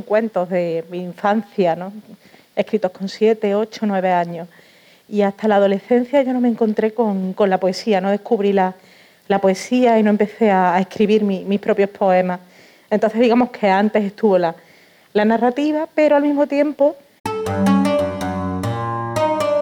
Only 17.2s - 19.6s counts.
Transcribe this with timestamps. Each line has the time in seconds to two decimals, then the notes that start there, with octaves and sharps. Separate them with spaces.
17.26 A4
17.46 G2
17.66 C#4
17.85 D4
17.99 F#2
18.21 F#2
18.63 A#2
19.16 D#4
19.40 D4